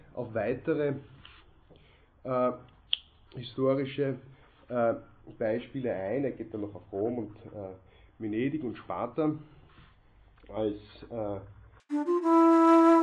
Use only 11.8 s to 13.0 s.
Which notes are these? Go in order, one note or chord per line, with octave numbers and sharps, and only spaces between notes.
D4
F4
E4